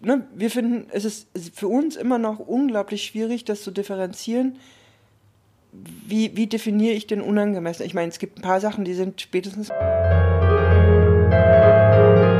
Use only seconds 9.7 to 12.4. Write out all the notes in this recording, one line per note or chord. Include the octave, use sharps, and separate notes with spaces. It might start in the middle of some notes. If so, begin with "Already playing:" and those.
Already playing: G3 C5 E5
F2
C5
E3 A#4 C#5
F2 G4
G#4
A#4
C5
G#3 A#4 C#5
G#2
F3 C5 E5
C#5
G#2 G#4 C5
F3 G4 A#4
A#4
F4 G#4